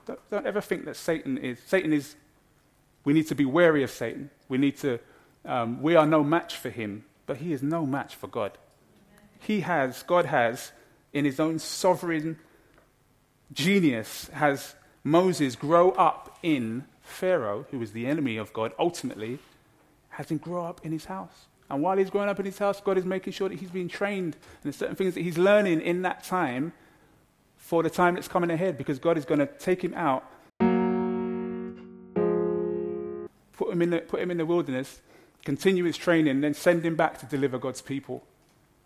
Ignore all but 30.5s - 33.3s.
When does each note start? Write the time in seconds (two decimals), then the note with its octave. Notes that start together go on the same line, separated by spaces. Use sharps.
30.60 F#3 A#3
32.16 F3 G#3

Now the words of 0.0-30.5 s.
Don't, don't, ever think that Satan is. Satan is. We need to be wary of Satan. We need to. Um, we are no match for him, but he is no match for God. He has, God has, in his own sovereign genius, has Moses grow up in Pharaoh, who is the enemy of God, ultimately, has him grow up in his house. And while he's growing up in his house, God is making sure that he's being trained and there's certain things that he's learning in that time for the time that's coming ahead because God is going to take him out,